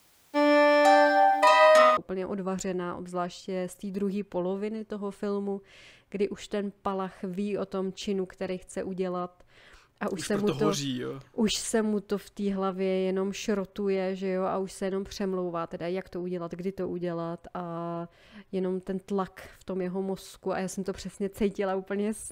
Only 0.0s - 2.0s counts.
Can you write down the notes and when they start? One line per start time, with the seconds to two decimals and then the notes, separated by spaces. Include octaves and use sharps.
0.35 D4
0.85 G5
1.43 C5 D#5 B5
1.75 B3 C4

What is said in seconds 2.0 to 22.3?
úplně odvařená, obzvláště z té druhé poloviny toho filmu, kdy už ten Palach ví o tom činu, který chce udělat a už, už se mu to, hoří, jo. už se mu to v té hlavě jenom šrotuje, že jo, a už se jenom přemlouvá, teda jak to udělat, kdy to udělat a jenom ten tlak v tom jeho mozku a já jsem to přesně cítila, úplně s